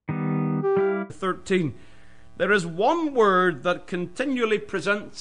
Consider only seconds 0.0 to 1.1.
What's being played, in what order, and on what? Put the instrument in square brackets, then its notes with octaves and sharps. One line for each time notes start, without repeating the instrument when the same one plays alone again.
[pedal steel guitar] D#3 G3 B3
[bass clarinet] G4
[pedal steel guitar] G3 E4 F5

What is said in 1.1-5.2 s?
13, there is one word that continually presents